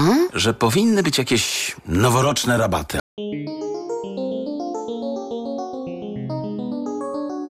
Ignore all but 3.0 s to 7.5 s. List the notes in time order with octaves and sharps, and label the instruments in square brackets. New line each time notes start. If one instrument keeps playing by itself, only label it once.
[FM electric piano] G#3
D3
D#4
G#4
F4
A#4
G3
C4
A3
D4
F4
A4
A#3
C#4
G4
A#3
C#4
F#4
C4
F3
G#3
C3
D#4
G#3
B3
D4
G#4
C#5
D4
F#4